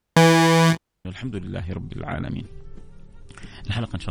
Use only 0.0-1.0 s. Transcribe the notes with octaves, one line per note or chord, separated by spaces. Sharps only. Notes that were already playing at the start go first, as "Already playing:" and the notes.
E3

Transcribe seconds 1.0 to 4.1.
والحمد لله رب العالمين. الحلقة إن شاء